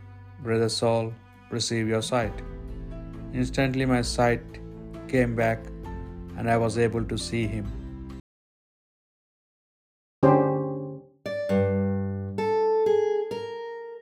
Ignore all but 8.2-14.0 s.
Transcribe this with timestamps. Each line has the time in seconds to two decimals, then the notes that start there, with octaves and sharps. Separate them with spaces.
10.23 D3 C#4 G4 C5
11.26 D5
11.49 G2
12.38 A4
12.86 G#4
13.31 A#4